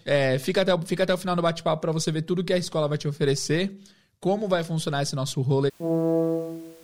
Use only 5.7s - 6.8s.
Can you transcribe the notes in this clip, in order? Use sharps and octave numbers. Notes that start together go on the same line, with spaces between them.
E3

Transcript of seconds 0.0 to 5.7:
é, fica, até, fica até o final do bate-papo para você ver tudo que a escola vai te oferecer, como vai funcionar esse nosso rolê,